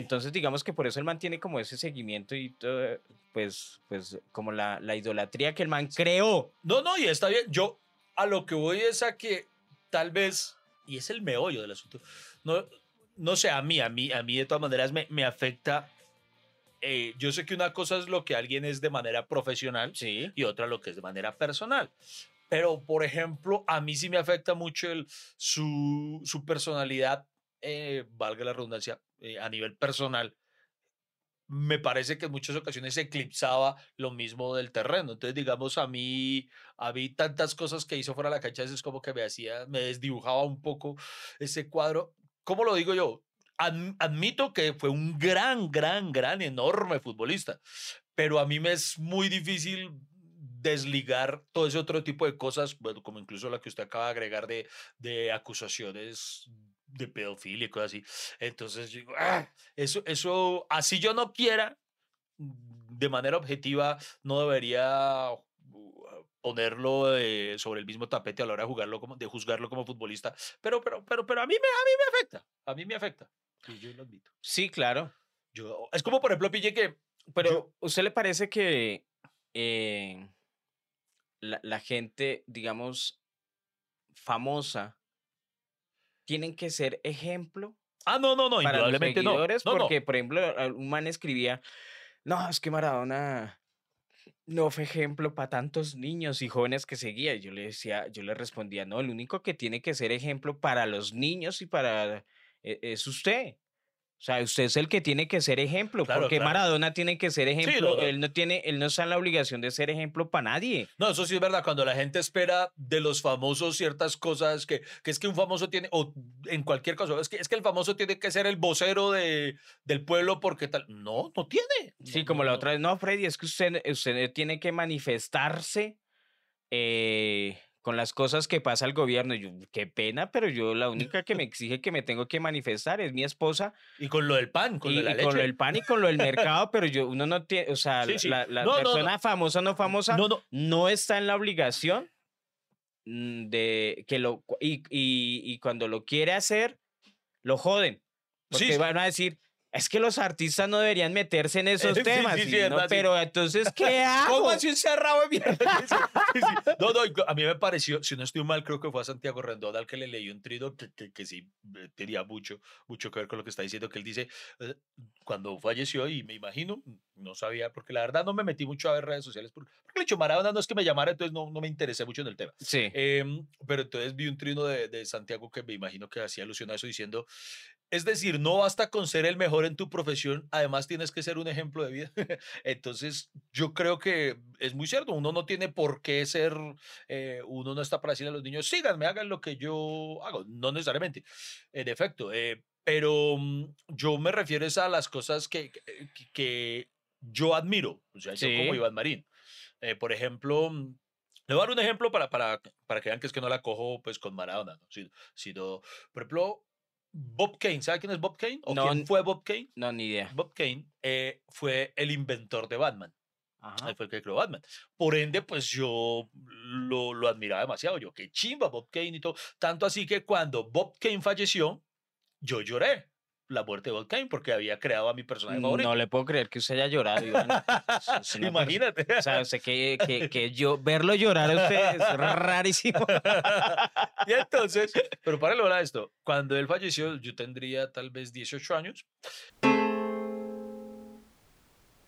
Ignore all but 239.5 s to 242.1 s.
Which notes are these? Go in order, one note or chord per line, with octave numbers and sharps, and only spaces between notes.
A3 C4 G#4 C5